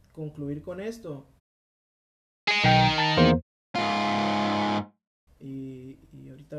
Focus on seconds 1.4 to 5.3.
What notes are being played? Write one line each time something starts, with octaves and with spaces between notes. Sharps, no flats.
G#4 D#5
B1 D#3 G5
A5 A6
E2 A#3 C5
G#2 F4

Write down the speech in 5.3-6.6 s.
Y, ahorita